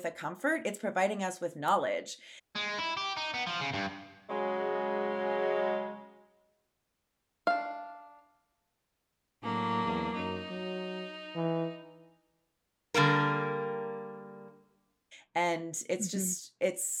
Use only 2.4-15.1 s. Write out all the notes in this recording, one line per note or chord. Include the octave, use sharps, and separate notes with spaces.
G#3
E4
G4
D#4
B3
F3
C#3
G2
C#3 F#3 G#3
D4 F5
A2 F#3 A#3 D4
E2
F#2 D#4
F#3
E3
D3 G3 A#3 A#4